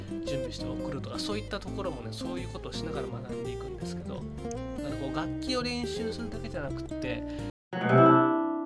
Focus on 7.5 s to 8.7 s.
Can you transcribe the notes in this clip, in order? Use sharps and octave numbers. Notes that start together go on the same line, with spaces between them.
F#3
B2
C3
E4
D4